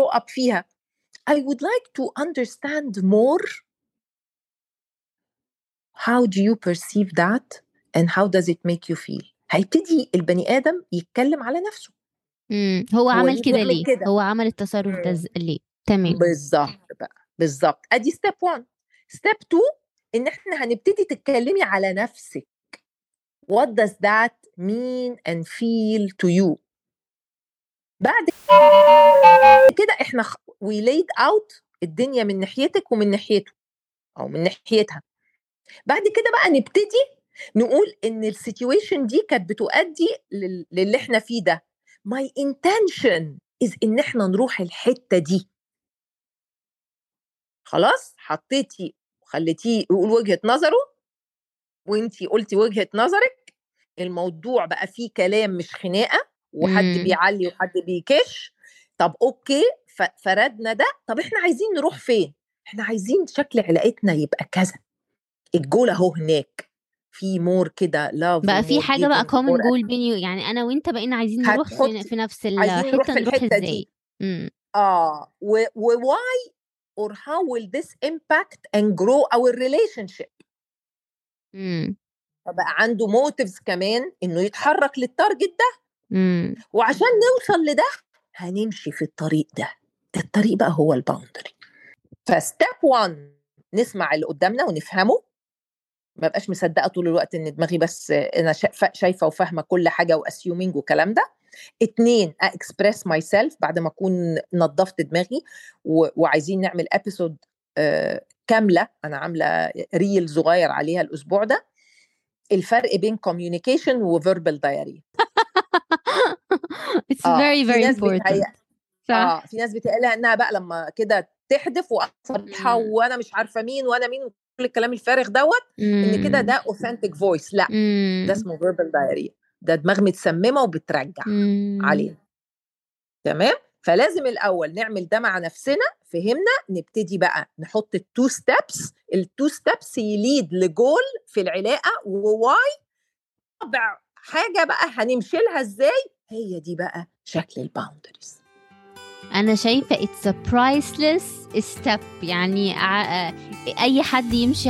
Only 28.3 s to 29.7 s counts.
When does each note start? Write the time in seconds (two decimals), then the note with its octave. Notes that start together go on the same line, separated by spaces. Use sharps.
28.49 D5 B5
28.60 A#5
28.70 B5
28.86 A#5
29.13 C#5
29.23 C5 A5
29.42 G#5